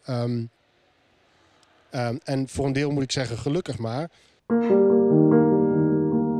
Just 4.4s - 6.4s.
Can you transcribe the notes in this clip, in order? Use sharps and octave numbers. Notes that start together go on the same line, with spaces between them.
A#3
G3
A#3
D#3
A#3
G3
D#3
G3
A#3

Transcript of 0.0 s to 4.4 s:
Um, um, en voor een deel moet ik zeggen gelukkig maar.